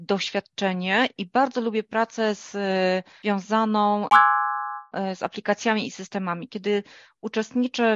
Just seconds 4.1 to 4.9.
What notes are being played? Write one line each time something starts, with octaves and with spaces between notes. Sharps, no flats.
G#5 C6 D6 E6 F#6 G#6